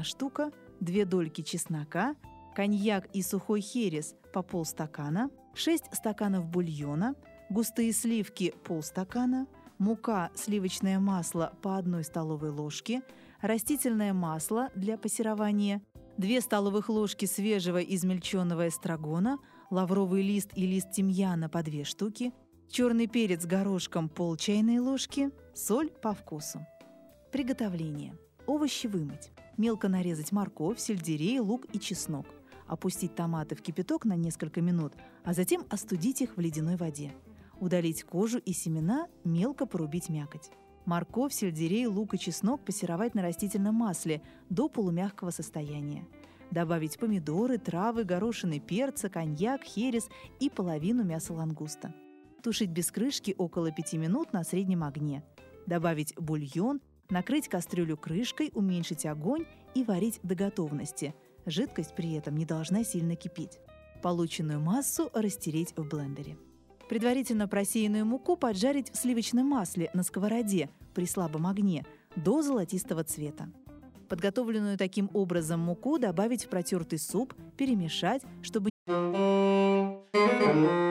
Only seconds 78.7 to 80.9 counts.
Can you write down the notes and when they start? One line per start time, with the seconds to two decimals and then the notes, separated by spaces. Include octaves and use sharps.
78.88 F3
79.13 G3
80.14 G#3
80.26 B3
80.40 G#3
80.47 D3
80.52 D#3
80.64 F3